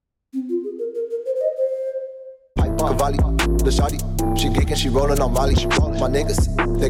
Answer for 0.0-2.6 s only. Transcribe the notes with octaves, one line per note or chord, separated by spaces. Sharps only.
C4
F4
G#4
A#4
A#4
A#4
C5
C5
D#5
C5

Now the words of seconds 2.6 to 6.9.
Cavalli, the shawty. She geeking, she rolling on Molly. My niggas, they